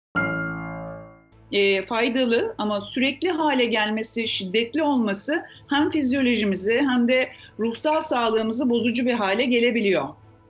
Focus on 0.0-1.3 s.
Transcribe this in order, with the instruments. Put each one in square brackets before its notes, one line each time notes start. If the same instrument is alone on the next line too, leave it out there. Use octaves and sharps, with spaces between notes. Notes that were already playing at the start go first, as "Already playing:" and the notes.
[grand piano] A1 F6 C7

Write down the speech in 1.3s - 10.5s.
e, faydalı ama sürekli hale gelmesi, şiddetli olması hem fizyolojimizi hem de ruhsal sağlığımızı bozucu bir hale gelebiliyor.